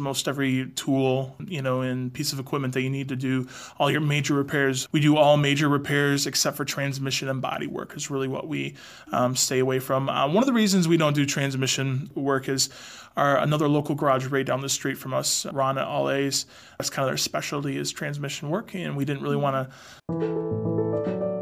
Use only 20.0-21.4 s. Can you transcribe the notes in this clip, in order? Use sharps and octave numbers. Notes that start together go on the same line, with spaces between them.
E3
A4
A4
A2
E3
A4
D5
F#3
D5